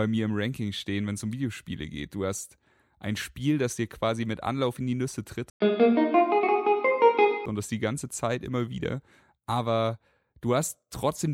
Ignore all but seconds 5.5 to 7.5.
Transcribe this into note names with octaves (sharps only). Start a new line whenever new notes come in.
G#3
A#3
D#4
F4
G#4
F#4
G#4
G#4
C5
A#4
G#4